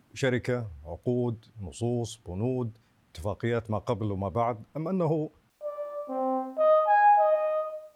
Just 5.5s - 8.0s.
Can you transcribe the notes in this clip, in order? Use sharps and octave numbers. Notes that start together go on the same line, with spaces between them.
D5
C4
D#5
G#5
D#5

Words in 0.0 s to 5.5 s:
شركة عقود نصوص بنود اتفاقيات ما قبل وما بعد أم أنه